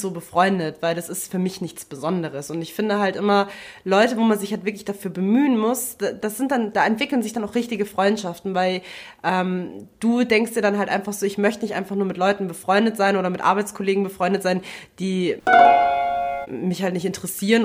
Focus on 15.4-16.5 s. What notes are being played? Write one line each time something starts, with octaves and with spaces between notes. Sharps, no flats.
F#5
F5
C#5
G#5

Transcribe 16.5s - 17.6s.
mich halt nicht interessieren